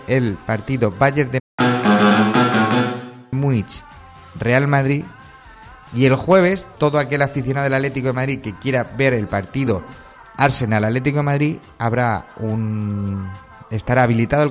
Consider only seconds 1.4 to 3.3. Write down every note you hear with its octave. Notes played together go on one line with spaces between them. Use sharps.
B2
G#2
G#2
A2
B2
A2
B2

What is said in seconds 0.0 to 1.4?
el partido Bayern de